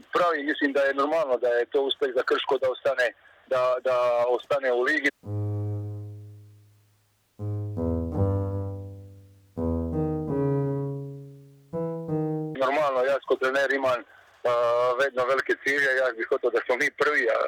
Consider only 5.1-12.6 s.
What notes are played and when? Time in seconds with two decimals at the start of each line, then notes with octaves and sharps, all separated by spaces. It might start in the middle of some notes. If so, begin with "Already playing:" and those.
5.24 G#2
7.39 G#2
7.77 E2
8.12 G2
9.57 E2
9.93 D#3
10.28 C#3
11.73 E3
12.09 D#3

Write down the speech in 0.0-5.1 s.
pravi, mislim, da je normalno, da je to uspeh za Krško, da ostane, da, da ostane u ligi.